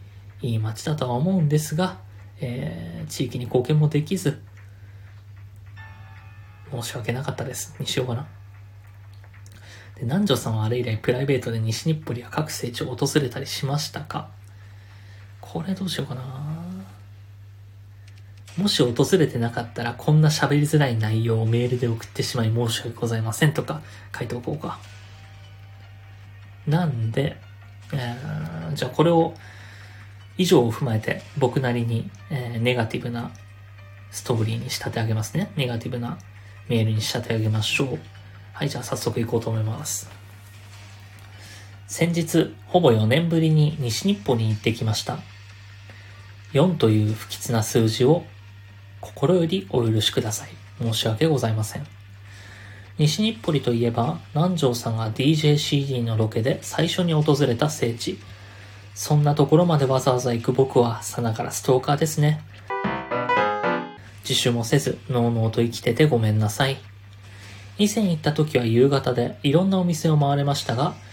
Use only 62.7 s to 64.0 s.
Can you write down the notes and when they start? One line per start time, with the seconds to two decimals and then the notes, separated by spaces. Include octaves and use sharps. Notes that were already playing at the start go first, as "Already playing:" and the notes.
Already playing: G4 B4
62.84 C2
63.11 B2 B3 D4
63.29 B4
63.36 G#2 G#4 C5
63.63 F3 B3 D4